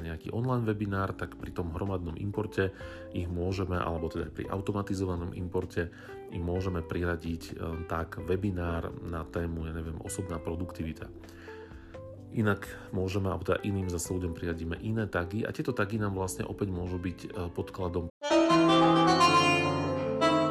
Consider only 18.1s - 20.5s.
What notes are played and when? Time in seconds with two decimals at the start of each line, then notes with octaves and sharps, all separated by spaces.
18.23 D4
18.30 D#4 E4
18.49 E3 F4
18.69 C4 G4
18.81 G#4
18.88 C4
18.95 G4
19.07 F#2 F#4
19.20 F4
19.26 D3
19.32 F4
19.46 D3
19.65 F#2
19.84 C4
20.03 A3
20.22 D#3 E4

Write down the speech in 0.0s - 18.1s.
nejaký online webinár, tak pri tom hromadnom importe ich môžeme, alebo teda pri automatizovanom importe podstate im môžeme priradiť e, tak webinár na tému, ja neviem, osobná produktivita. Inak môžeme, alebo teda iným zase ľuďom priradíme iné tagy a tieto tagy nám vlastne opäť môžu byť e, podkladom